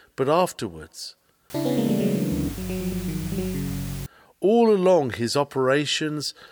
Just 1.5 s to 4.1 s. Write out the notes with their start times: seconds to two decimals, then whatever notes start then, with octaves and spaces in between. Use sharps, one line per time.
1.54 C#3 D4 E4
1.65 C#3 B3 C#4
1.77 G#3 A#3
1.85 E3 G3 A3
2.00 C#3 F#3 G#3
2.16 E3
2.31 D2
2.47 G1
2.58 F#3
2.61 G1
2.70 F#3
2.78 G1 F3
2.92 G1 F#3
3.08 D#3
3.23 G1
3.32 G3
3.38 G1 F#3
3.54 C#3
3.69 G1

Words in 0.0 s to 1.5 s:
but afterwards.